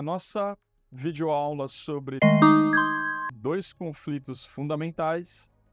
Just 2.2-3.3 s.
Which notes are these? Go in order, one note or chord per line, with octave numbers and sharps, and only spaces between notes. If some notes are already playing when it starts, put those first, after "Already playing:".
D#3 G#3 A3 D#5 C7
D#4 D6 D#6
C6 G6 G#6